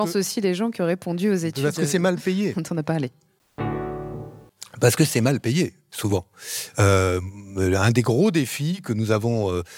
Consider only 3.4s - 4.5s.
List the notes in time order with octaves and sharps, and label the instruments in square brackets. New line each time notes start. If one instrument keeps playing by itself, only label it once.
[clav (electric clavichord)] A1 D3 E3 F#4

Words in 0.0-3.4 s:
Je pense aussi les gens qui ont répondu aux études. Parce que c'est mal payé. Dont on a parlé.